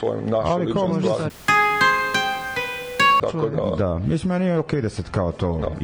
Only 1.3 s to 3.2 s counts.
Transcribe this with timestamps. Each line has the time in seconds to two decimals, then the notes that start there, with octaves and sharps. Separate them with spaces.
1.48 G#4
1.81 C5
2.14 G5
2.56 B4
3.00 C#5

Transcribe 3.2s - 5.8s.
Tako da... da, mislim, meni je okej okay da se kao to da.